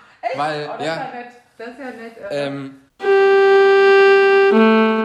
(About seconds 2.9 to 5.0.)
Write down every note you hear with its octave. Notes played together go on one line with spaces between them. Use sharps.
G4
A3